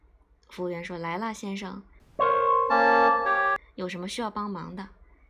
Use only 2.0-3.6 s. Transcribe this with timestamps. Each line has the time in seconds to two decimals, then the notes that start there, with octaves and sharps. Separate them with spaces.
2.19 A#4 C5 C#5
2.70 A#3 C#4 A5
3.26 G4 C#5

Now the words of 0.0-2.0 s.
服务员说：“来了，先生，